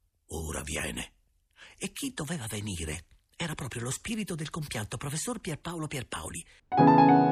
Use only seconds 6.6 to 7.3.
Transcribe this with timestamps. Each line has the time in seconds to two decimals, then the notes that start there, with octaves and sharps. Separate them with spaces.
6.72 F#5
6.77 C#3 E3 B3 G#5
6.87 A5
6.98 G#5
7.09 F#5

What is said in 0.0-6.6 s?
ora viene. E chi doveva venire? Era proprio lo spirito del compianto professor Pierpaolo Pierpaoli,